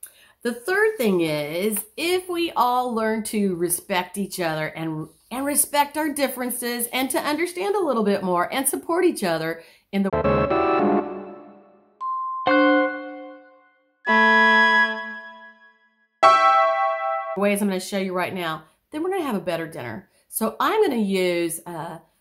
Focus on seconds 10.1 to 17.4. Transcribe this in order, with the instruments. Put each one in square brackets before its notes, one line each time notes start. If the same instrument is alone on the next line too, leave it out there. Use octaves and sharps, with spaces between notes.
[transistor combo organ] D#2 A4 C5 E5
D#2 C#3 G#3 C5 C#5 E6
E4 F#4 G4 D5 E6
G3 G#3 D4 F4 F#4
[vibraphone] C6
[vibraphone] D4 [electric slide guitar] C5 [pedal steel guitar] F#5 C#6 F#6
[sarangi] A3 [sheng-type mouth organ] B5 [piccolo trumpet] G#6
[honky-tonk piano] E5 G5 C#6 E6